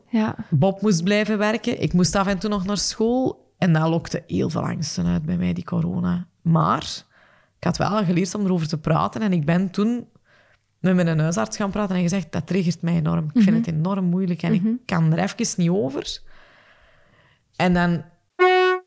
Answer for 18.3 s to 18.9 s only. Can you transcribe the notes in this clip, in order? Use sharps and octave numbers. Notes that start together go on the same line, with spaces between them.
F#4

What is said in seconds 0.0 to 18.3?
ja. Bob moest blijven werken. Ik moest af en toe nog naar school. En dat lokte heel veel angsten uit bij mij, die corona. Maar ik had wel geleerd om erover te praten. En ik ben toen met mijn huisarts gaan praten en gezegd, dat triggert mij enorm. Ik vind het enorm moeilijk en ik kan er even niet over. En dan